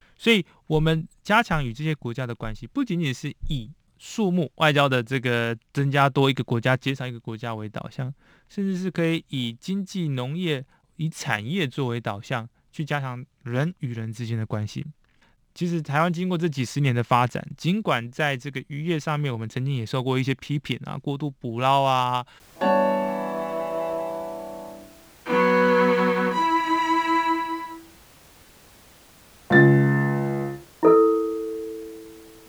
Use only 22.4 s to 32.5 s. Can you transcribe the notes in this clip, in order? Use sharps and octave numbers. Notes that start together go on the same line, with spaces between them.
E3 G3 B3 D4 C#5 F#5 A5
F#3 B3
E4 B5
C#2 A6
E4 A4 A#4